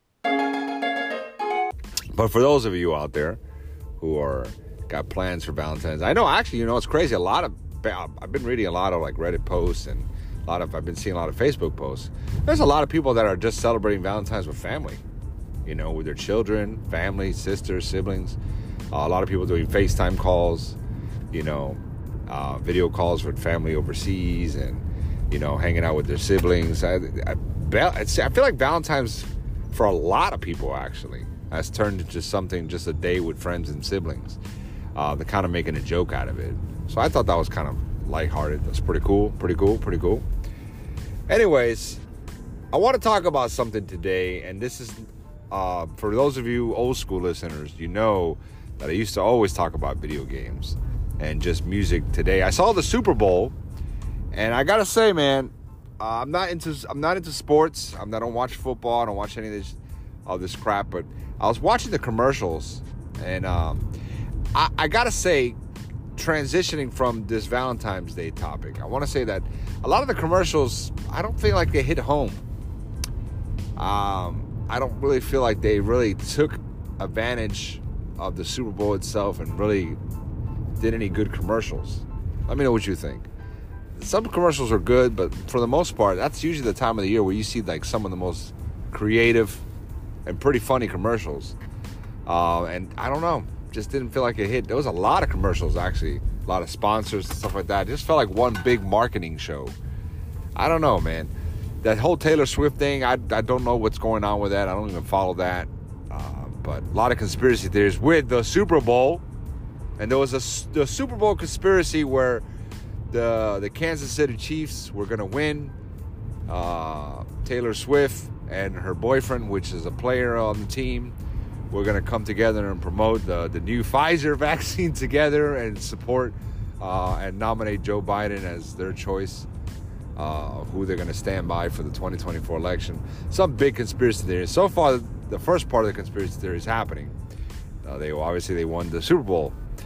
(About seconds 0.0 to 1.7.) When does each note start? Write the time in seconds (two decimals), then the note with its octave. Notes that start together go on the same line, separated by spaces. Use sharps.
0.24 C#4 G#4 C#5 F5
0.39 F5 G#5
0.53 F5 G#5
0.67 F5 G#5
0.82 C#5 F5
0.96 C#5 F5
1.10 C5 D#5
1.39 F4 G#4 G#5
1.50 F#5